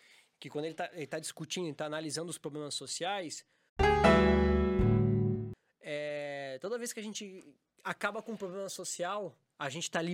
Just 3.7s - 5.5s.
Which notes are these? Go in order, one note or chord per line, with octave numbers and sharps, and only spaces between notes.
D2 G4 G#4
E3 G3 A3 F#4 E5 E6
A2 D3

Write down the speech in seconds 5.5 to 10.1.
é, toda vez que a gente acaba com um problema social, a gente tá ali